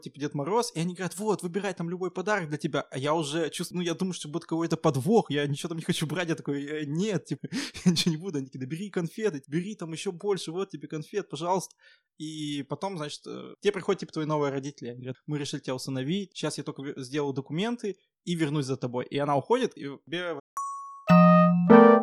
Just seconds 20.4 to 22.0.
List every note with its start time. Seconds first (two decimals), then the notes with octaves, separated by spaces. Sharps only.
20.57 C#6
21.09 F3 D#5 F#5 E7
21.70 A3 B3 A#4 D5 G5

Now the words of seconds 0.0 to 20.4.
типа, Дед Мороз, и они говорят, вот, выбирай там любой подарок для тебя, а я уже чувствую, ну, я думаю, что будет какой-то подвох, я ничего там не хочу брать, я такой, «Э, нет, типа, я ничего не буду, они такие, да бери конфеты, бери там еще больше, вот тебе конфет, пожалуйста. И потом, значит, э, тебе приходят, типа, твои новые родители, они говорят, мы решили тебя усыновить, сейчас я только сделал документы, и вернусь за тобой. И она уходит, и тебе в